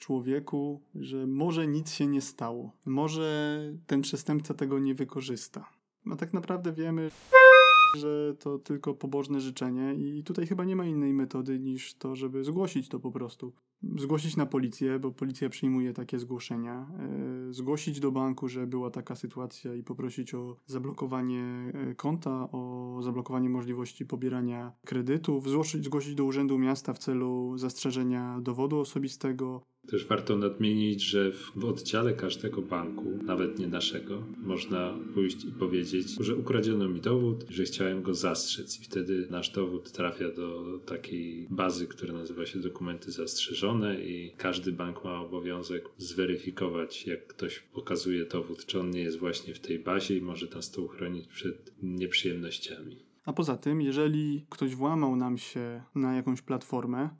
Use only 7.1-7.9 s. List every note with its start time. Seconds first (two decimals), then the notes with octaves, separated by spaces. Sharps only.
7.34 C5
7.52 D#6